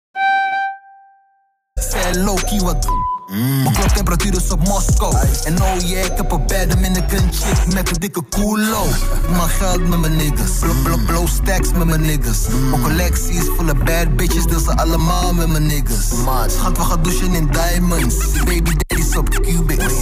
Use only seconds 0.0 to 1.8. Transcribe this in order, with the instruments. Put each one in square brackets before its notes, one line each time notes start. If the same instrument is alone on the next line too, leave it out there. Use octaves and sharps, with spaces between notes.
[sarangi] G5